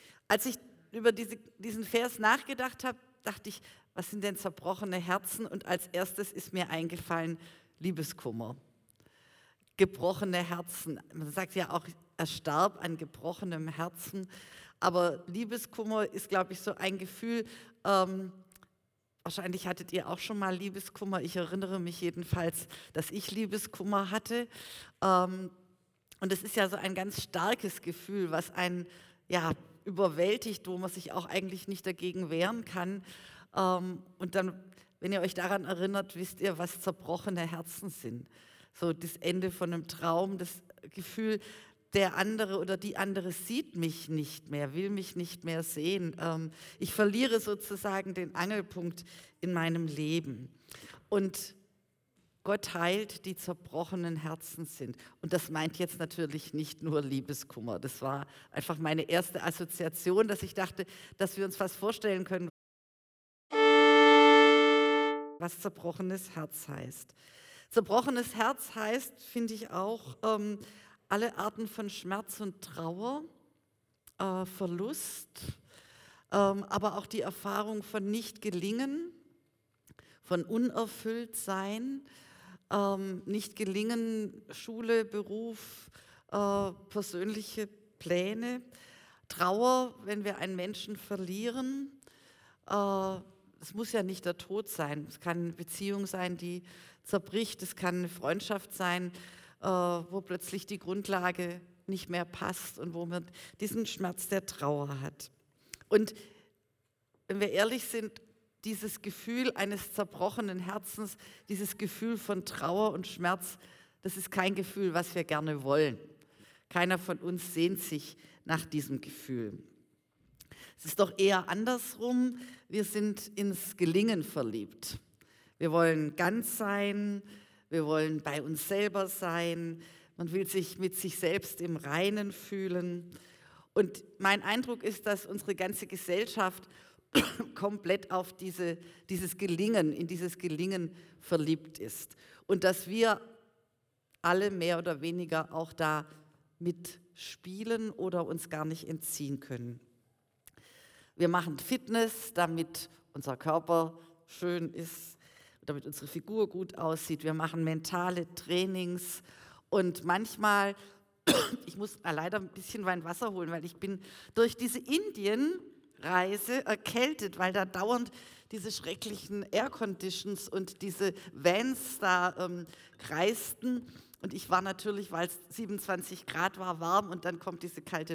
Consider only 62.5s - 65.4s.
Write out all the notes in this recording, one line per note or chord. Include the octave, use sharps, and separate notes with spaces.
D4 A4